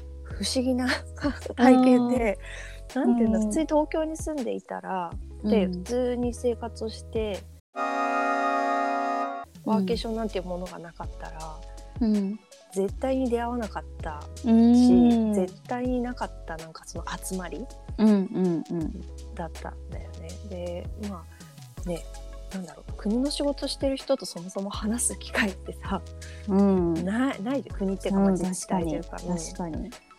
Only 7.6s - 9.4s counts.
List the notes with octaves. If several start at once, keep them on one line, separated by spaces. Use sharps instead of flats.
B3 C#4 G4 D#5 F5 D#6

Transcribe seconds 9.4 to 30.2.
ワーケーションなんていうものがなかったら、うん絶対に出会わなかったうん。し、絶対になかったなんかその集まりうんうんうん。だったんだよね。でまあねなんだろう国の仕事してる人とそもそも話す機会ってさうん。ないないで国っていうか、まあ、自治体というか,、うん確かに。